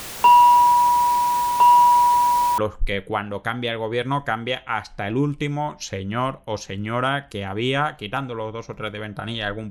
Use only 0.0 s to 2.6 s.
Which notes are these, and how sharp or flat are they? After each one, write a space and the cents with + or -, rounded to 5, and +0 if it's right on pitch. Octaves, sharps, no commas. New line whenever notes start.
B5 -30
B5 -30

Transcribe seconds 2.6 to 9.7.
los que cuando cambia el gobierno cambia hasta el último señor o señora que había, quitando los dos o tres de ventanilla, algún